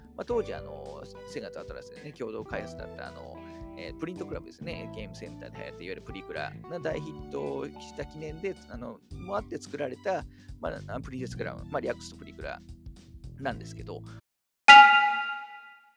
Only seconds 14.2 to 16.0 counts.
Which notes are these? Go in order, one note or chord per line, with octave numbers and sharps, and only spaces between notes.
G#5 F6 B6 F7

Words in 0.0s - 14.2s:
まあ、当時、あの、セガとアトラスでね、共同開発だった、あの、えー、プリントクラブですね、ゲームセンターで流行って、いわゆるプリクラが大ヒットした記念で、あの、もあって作られた、まあ、プリンセスクラウン、まあ、略すとプリクラなんですけど、